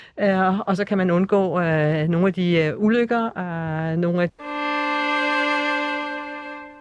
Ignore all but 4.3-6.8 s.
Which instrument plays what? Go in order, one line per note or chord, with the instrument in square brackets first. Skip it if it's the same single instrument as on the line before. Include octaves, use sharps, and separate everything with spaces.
[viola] D4 C5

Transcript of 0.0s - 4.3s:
øh, og så kan man undgå øh, nogle af de øh, ulykker, øh, nogle af